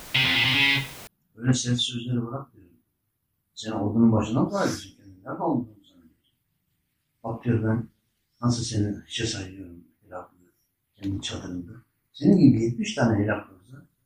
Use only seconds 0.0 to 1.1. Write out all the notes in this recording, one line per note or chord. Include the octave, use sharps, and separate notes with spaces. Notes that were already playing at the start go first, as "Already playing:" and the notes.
C3
F2
A#2
C3
C#3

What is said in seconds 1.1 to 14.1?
Öyle ses sözleri bırak diyor. Sen ordunun başına mı koyarsın kendini? Nerede olduğunu sana diyor. Bak diyor ben nasıl seni hiçe sayıyorum Hiraklı kendi çadırında. Senin gibi 70 tane Hiraklı olsa